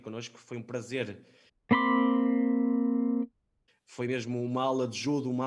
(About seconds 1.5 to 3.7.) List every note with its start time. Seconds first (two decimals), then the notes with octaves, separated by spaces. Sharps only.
1.71 A#3 C4 B5 C6 D6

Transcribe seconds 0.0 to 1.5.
connosco. Foi um prazer.